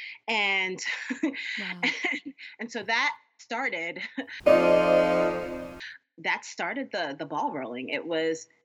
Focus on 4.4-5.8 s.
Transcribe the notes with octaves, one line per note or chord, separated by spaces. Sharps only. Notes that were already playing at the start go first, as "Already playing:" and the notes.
F2 F3 D#4 D5 D#5